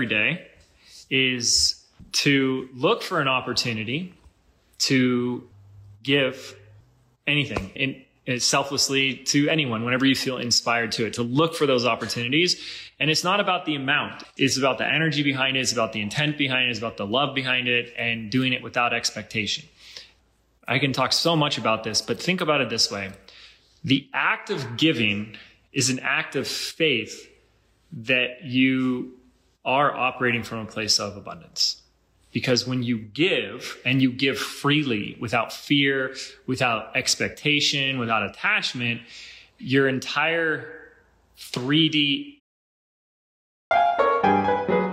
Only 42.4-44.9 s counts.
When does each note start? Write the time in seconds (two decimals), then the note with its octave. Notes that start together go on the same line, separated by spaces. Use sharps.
43.71 F5 G5 G#5
43.98 A4 A#4 C#5
44.23 G2 G4 G#4 G5 G#5
44.44 B4 G#5
44.68 F#3 G#4 B4